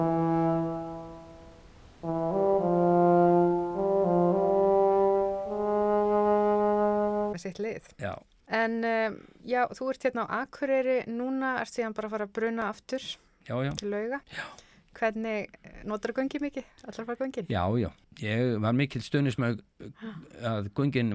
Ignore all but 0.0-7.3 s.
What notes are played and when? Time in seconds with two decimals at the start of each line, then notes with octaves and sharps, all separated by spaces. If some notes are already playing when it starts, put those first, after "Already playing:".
Already playing: E3
2.03 E3
2.32 G3
2.60 F3
3.75 G3
4.04 F3
4.32 G3
5.47 G#3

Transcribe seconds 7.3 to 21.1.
með sitt lið. Já. En um, já, þú ert hérna á Akureyri. Núna, ert bara að fara að bruna aftur já, já. til lauga. Já Hvernig, notar þú göngi mikið? Allar fara göngin? Já, já. Ég var mikil stundis með að göngin